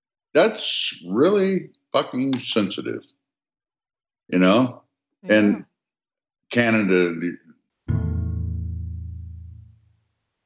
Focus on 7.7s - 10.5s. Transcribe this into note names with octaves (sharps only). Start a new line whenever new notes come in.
E2 A2 D#3